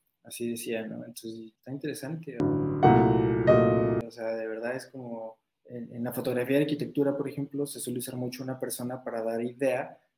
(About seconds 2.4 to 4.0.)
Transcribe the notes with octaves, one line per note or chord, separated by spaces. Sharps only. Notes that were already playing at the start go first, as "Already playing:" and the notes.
Already playing: A1 G2 D3 F#3
C2 A#2 F#3 A3 F#5
C2 A#2 F#3 A3 D#5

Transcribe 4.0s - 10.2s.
O sea, de verdad es como. En, la fotografía de arquitectura, por ejemplo, se suele usar mucho una persona para dar idea